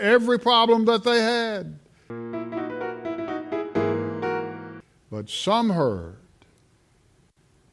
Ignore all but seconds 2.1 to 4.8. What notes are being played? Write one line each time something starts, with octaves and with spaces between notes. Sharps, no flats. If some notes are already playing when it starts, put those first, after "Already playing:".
Already playing: A#2 A#3
E4
E4
D#4 F#4
B4
F#4 A#4
E4
E4
D#4 F#4
E4 G#4
G#2 E3 A#3 E4 G#4
F#4 A#4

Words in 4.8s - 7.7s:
But some heard